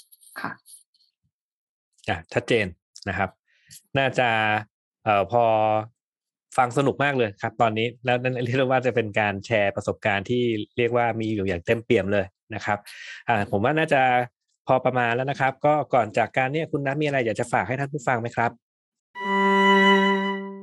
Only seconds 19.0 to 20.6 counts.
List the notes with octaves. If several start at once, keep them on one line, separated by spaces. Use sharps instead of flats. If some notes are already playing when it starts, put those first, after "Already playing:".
G3 B5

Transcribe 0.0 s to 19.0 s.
ค่ะอะชัดเจนนะครับน่าจะเอ่อพอฟังสนุกมากเลยครับ ตอนนี้แล้วนั่นเรียกได้ว่าจะเป็นการแชร์ประสบการณ์ที่เรียกว่ามีอยู่อย่างเต็มเปี่ยมเลยนะครับอ่าผมว่าน่าจะพอประมาณแล้วนะครับ ก็ก่อนจากการเนี่ยคุณนัทมีอะไรอยากจะฝากให้ท่านผู้ฟังไหมครับ